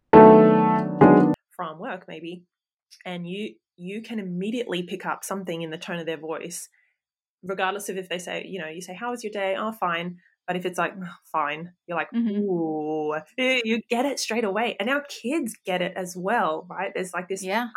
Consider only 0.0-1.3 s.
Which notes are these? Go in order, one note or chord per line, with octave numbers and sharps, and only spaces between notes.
D#3 F#3 A3 B3 D4 A4
D#3 F#3 G#3 B3 D4 G#4